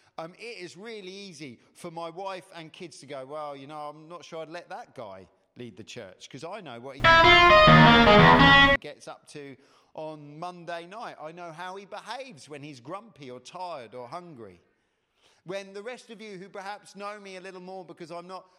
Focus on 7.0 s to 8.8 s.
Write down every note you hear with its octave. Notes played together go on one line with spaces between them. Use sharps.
E4
F4
D#5
D#2
A#3
G#3
E2
C#4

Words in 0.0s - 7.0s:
um, it is really easy for my wife and kids to go, Well, you know, I'm not sure I'd let that guy lead the church because I know what he